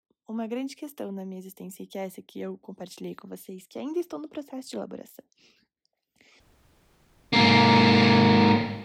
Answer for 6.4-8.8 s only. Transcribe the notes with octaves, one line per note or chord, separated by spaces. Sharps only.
G#2 A#3